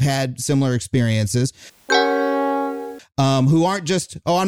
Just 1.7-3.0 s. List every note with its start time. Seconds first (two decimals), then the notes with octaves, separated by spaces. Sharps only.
1.90 C#4 G4 A#4 F#5 G#5 G6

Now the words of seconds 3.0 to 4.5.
um, who aren't just oh, I'm